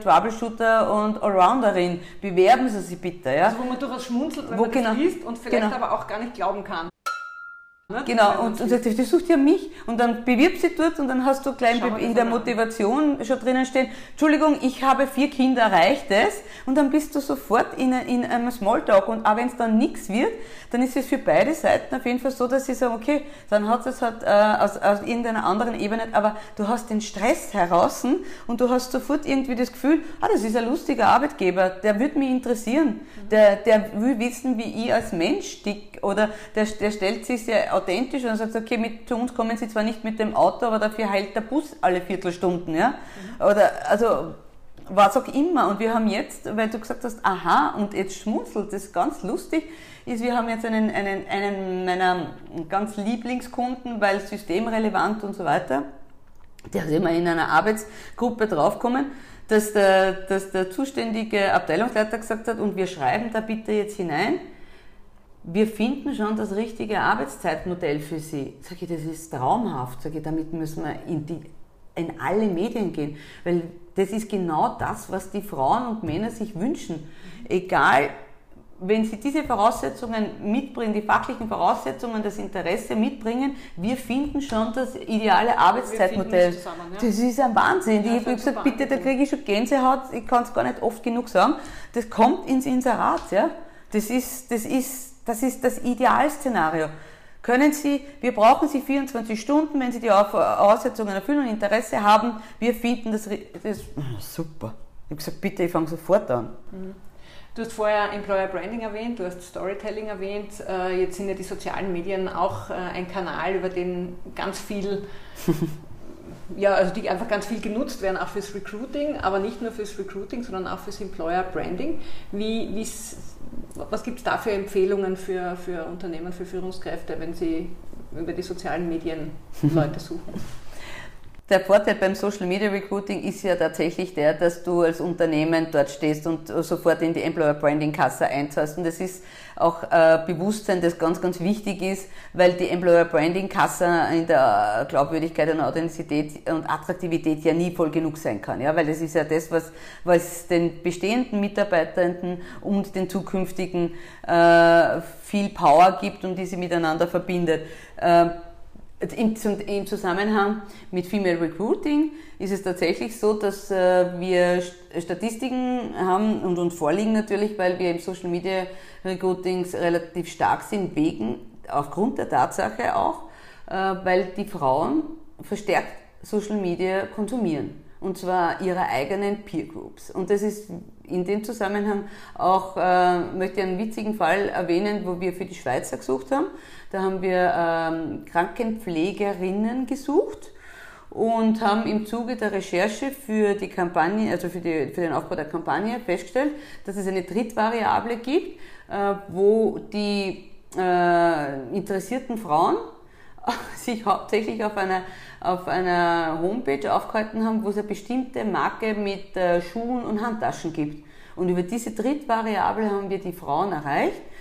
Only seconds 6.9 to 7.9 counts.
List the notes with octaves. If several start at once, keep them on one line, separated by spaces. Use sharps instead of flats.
E6 F6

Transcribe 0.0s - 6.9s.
Troubleshooter und Allrounderin. Bewerben Sie sich bitte. Ja? Also wo man durchaus schmunzelt, wenn wo, man genau, das liest und vielleicht genau. aber auch gar nicht glauben kann.